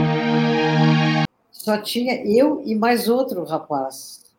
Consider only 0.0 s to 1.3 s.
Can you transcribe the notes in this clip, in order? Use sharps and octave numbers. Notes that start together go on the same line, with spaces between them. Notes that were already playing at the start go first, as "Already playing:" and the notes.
Already playing: D#3 A#3 D#4 G5
G#5
A#5
C#6